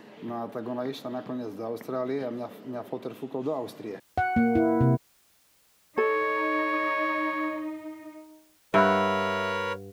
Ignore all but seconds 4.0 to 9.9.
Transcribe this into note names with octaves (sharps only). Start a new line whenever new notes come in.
F#5
A#3
E4
C3
D#4 A4 C#5
G2 A#4 B4 C#5 E5 F#5 B5 E6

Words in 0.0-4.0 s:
No a tak ona išla nakoniec do Austrálie a mňa, mňa foter fúkol do Austrie.